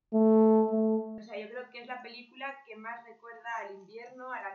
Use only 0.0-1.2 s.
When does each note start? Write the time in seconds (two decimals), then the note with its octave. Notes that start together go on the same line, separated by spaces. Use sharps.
0.14 A3
0.71 A3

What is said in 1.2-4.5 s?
O sea, yo creo que es la película que más recuerda al invierno, a la